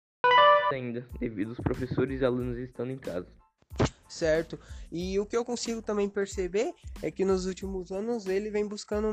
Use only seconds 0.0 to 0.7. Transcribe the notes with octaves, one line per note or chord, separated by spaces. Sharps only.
B4
B5
D5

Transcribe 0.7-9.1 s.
ainda, devido aos professores e alunos estando em casa certo? E o que eu consigo também perceber é que nos últimos anos ele vem buscando